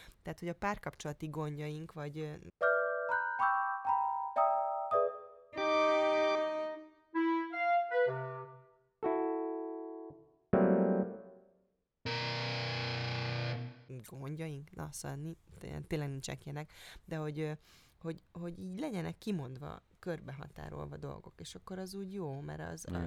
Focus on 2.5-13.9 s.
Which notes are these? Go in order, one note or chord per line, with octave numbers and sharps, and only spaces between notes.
B4 D5 E5 D6 F6 G6
A#5 B5 F#6 G6
G5 B5 C#6 D6 E6 G6
G5 A#5 B5
D5 E5 G5 A#5 D#6 E6
G#4 B4 D5 E5 D#6
D#4 G4 D6
E4
F5
B4
C3
E4 F#4 A4
F#3 G3 A3 A#3 C4 E4
B2 A#4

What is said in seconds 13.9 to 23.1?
gondjaink, na, szóval tényleg nincsenek ilyenek, de hogy, hogy, hogy így legyenek kimondva, körbehatárolva dolgok, és akkor az úgy jó, mert az, Igen.